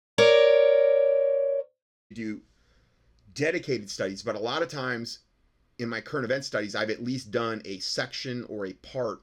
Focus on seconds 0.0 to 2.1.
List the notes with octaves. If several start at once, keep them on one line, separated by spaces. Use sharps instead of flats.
A#4 C#5 D5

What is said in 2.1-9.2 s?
do dedicated studies, but a lot of times in my current event studies, I've at least done a section or a part